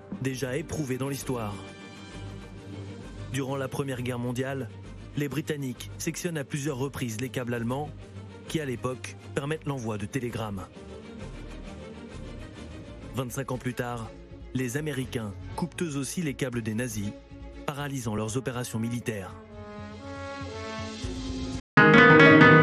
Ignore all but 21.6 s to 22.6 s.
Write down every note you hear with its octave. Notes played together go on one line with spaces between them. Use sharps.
D#3 G#3
A#3 C#4
B3
D#3
C#4
D#4
D#3 B3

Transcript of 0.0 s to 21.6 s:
déjà éprouvée dans l'histoire. Durant la Première Guerre mondiale, les Britanniques sectionnent à plusieurs reprises les câbles allemands qui à l'époque permettent l'envoi de télégrammes. 25 ans plus tard, les Américains coupent eux aussi les câbles des nazis paralysant leurs opérations militaires.